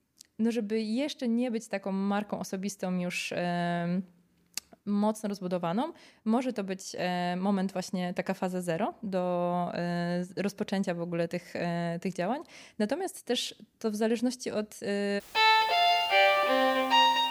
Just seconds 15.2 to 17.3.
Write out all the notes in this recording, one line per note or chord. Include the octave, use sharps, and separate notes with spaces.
A4
F5
G4 D5
C4
A#5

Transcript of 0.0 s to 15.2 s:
no żeby jeszcze nie być taką marką osobistą już mocno rozbudowaną. Może to być e, moment właśnie taka faza zero do e, rozpoczęcia w ogóle tych, e, tych działań. Natomiast też to w zależności od,